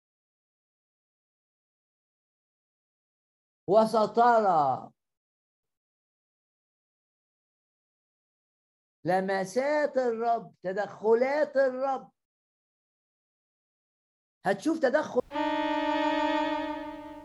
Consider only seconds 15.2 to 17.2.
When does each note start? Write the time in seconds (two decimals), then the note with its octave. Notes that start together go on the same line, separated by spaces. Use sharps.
15.32 D4 D#4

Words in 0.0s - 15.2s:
وسترى. لمسات الرب تدخلات الرب. هتشوف تدخل